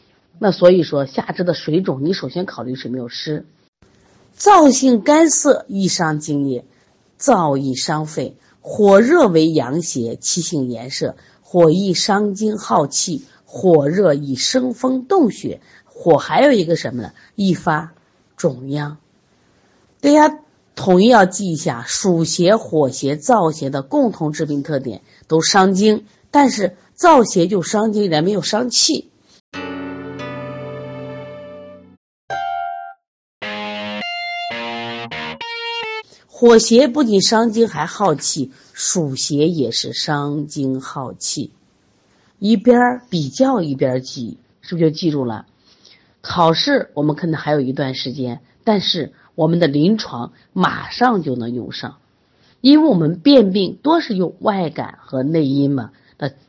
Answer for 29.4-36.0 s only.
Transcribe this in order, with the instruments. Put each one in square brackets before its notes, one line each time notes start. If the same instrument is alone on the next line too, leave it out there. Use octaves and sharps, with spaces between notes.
[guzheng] F#2 D4 [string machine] C3 A4 [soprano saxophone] C#4
[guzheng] B3 [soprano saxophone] D5
[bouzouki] F5 G5
[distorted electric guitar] G#2
F5
A#2
D#2
A#4
A4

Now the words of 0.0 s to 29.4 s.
那所以说，下肢的水肿，你首先考虑是没有湿。燥性干涩，易伤津液，燥易伤肺。火热为阳邪，气性炎热，火易伤精耗气，火热易生风动血。火还有一个什么呢？易发。肿样，大家统一要记一下：暑邪、火邪、燥邪的共同致病特点都伤精，但是燥邪就伤精点，没有伤气；